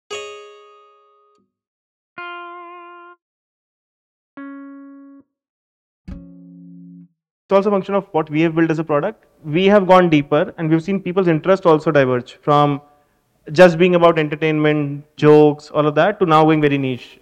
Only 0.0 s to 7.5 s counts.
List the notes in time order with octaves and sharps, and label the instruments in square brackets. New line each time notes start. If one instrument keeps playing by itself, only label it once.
[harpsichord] G#4 C#5 D#5
[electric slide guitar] F4
[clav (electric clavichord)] C#4
[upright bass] F3 C#4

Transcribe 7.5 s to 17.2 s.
also a function of what we have built as a product, we have gone deeper and we've seen people's interest also diverge from just being about entertainment, jokes, all of that, to now going very niche.